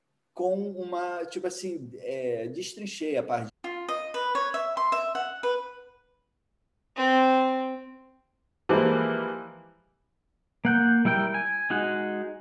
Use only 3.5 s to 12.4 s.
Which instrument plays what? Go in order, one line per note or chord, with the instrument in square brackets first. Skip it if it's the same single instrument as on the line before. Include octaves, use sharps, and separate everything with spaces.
[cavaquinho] F4
D#5
B4
C#5
E5
C6
E5
F#5
B4
[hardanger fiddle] C4
[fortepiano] E3 F3 G3 G#3 A#3
[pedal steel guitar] A#3 F#5 G6
G3 E4 A#4 G5
G#5
G#3 D#4 F#4